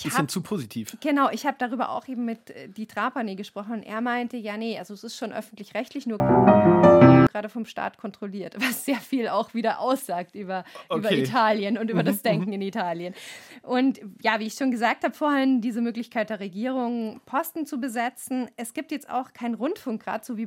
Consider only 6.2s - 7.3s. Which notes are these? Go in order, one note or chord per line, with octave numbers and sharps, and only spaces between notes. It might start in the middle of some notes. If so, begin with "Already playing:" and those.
Already playing: C2 D5
B2 G3
G#2 D#5
F3
F2 D5
C3 E3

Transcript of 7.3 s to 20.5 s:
gerade vom Staat kontrolliert, was sehr viel auch wieder aussagt über, okay. über Italien und über mhm, das Denken mhm. in Italien. Und ja, wie ich schon gesagt habe vorhin, diese Möglichkeit der Regierung, Posten zu besetzen. Es gibt jetzt auch keinen Rundfunk, gerade so wie